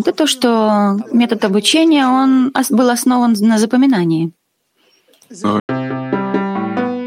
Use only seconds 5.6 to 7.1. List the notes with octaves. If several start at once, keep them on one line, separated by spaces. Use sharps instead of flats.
C3
C3
G3
G3
A2
B3